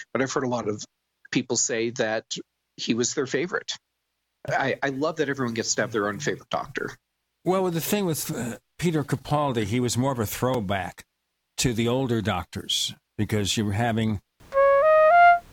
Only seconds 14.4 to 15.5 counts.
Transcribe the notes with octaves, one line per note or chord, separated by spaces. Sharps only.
C#5
D#5
F5